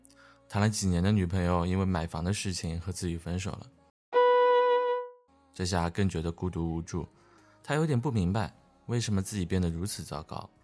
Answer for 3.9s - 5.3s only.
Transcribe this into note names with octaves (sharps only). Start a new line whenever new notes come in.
B4